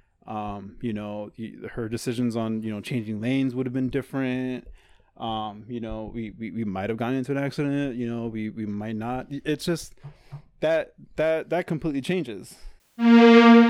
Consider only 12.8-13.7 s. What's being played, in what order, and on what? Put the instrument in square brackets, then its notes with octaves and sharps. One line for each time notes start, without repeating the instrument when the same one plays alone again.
[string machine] A#3